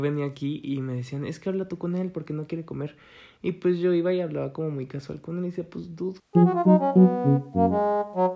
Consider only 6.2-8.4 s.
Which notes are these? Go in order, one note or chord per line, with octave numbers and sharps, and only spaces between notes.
F3 G#4
F#4
F4
F#3 D#4
C#4
F#3 B3
C#3
F#2 A#3
G#3
F#3